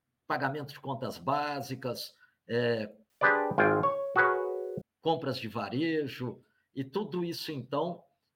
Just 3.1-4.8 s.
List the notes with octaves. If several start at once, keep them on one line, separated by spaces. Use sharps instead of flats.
D4 G4 G#4 B4 C5 D5
G#1 F4 G5 G#5
C#5
F#4 G#4 A#4 B4 C#5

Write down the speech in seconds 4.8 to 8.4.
compras de varejo, e tudo isso, então,